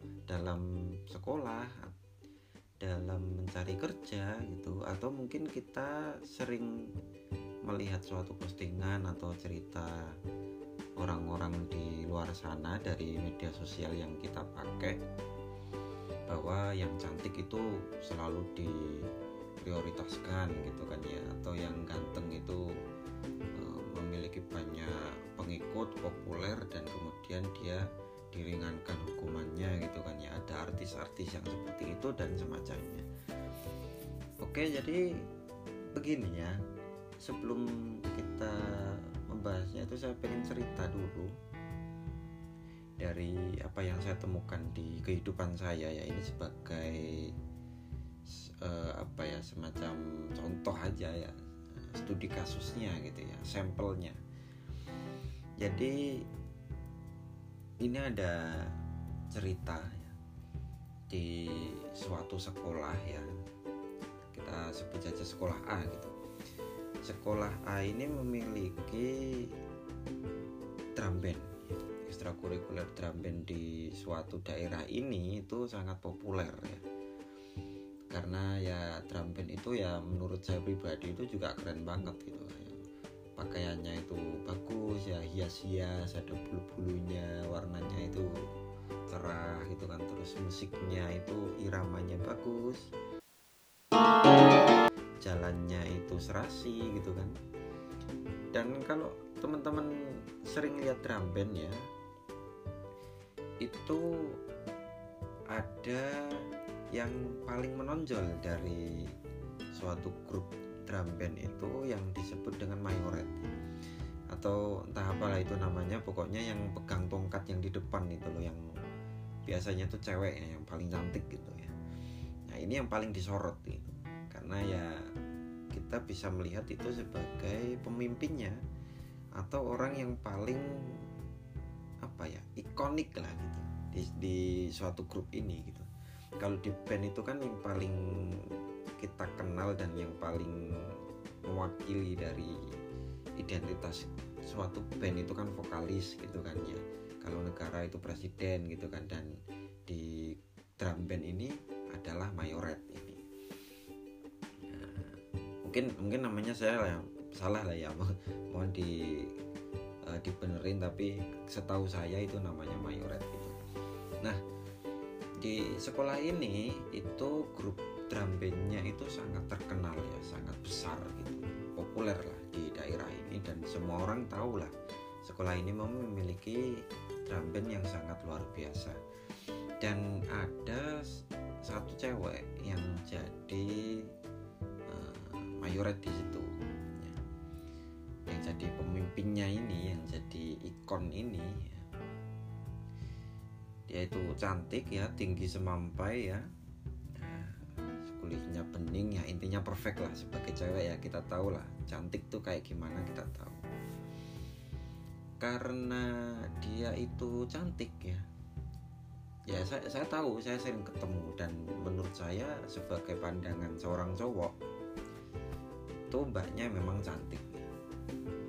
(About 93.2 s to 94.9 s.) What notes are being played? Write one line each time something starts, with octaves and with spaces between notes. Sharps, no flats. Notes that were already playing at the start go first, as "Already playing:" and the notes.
A3 A#3
E5
C#3 F#3 G3 C#4
C#4 D#4
G3 A5 D6
A#3 F4 A4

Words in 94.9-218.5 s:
jalannya itu serasi gitu kan dan kalau teman-teman sering lihat drum band ya itu ada yang paling menonjol dari suatu grup drum band itu yang disebut dengan mayoret. Atau entah apalah itu namanya pokoknya yang pegang tongkat yang di depan itu loh yang biasanya tuh cewek ya, yang paling cantik gitu ya. Nah ini yang paling disorot gitu karena ya kita bisa melihat itu sebagai pemimpinnya atau orang yang paling apa ya ikonik lah gitu di, di suatu grup ini gitu. Kalau di band itu kan yang paling kita kenal dan yang paling mewakili dari identitas suatu band itu kan vokalis gitu kan ya. Kalau negara itu presiden gitu kan dan di drum band ini adalah mayoret ini. Nah, mungkin mungkin namanya saya lah salah lah ya mohon di uh, dibenerin tapi setahu saya itu namanya mayoret gitu. Nah di sekolah ini itu grup drum bandnya itu sangat terkenal ya sangat besar gitu. Populer lah di daerah ini dan semua orang tahu lah. Sekolah ini memiliki drum band yang sangat luar biasa. Dan ada satu cewek yang jadi uh, mayoret di situ. Ya. yang jadi pemimpinnya ini yang jadi ikon ini ya. dia itu cantik ya tinggi semampai ya kulitnya bening ya intinya perfect lah. Sebagai cewek ya kita tahu lah. Cantik tuh kayak gimana kita tahu. Karena dia itu cantik ya. Ya saya, saya tahu saya sering ketemu. Dan menurut saya sebagai pandangan seorang cowok itu mbaknya memang cantik.